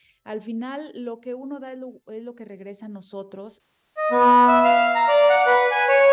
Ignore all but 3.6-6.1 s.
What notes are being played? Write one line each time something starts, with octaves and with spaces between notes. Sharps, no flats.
D#5
B3
E5
F5
A#5
D5
F#5
B4
G#5
C#5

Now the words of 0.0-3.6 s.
al final lo que uno da es lo, es lo que regresa a nosotros.